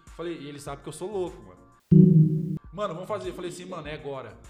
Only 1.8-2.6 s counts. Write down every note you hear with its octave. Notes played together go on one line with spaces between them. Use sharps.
D#3 F#3